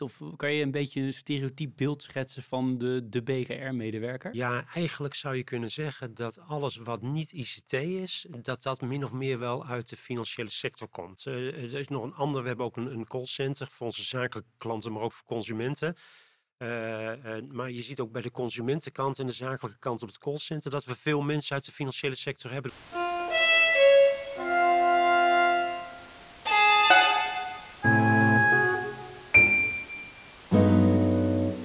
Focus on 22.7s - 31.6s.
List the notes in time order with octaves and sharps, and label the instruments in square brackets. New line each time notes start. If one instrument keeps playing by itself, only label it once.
[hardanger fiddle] F4
E5
C#5
[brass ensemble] C4 F4 E5 F5
[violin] G#4 A5
[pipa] F#5
[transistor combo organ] A2 C3 [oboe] G#5
[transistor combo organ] F#4 G#4
[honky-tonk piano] D7
[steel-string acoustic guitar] G2 F#3 G#3 A3 B3 D#4